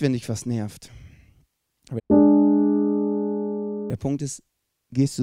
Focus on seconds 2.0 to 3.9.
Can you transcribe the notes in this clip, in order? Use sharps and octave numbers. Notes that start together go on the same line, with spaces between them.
G#3 D4 G#4